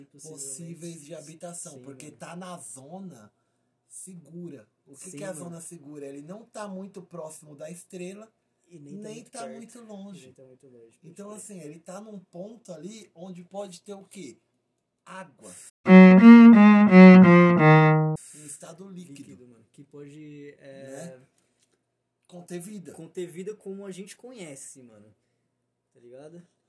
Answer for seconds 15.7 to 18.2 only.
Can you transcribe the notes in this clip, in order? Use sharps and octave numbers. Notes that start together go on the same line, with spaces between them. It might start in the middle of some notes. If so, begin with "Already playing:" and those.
F#3
A#3
G#3
F#3
F3
D#3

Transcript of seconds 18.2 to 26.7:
em estado líquido. líquido, mano. Que pode é, Né? Conter vida. conter vida como a gente conhece, mano. Tá ligado?